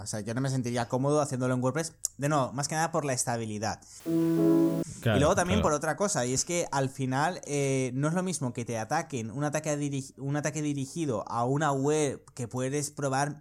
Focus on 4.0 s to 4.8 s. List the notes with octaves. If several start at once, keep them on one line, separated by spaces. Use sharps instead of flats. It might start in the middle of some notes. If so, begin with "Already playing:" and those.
E3
G#3 C#4 E4
E3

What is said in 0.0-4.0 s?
O sea, yo no me sentiría cómodo haciéndolo en WordPress. De nuevo, más que nada por la estabilidad.